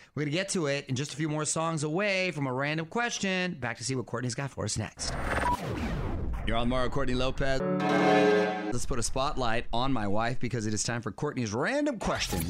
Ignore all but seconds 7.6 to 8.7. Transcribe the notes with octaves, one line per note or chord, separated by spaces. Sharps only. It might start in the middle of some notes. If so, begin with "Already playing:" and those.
Already playing: D3 F#3
G#2
A2
G#2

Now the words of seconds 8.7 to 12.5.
Let's put a spotlight on my wife because it is time for Courtney's random question.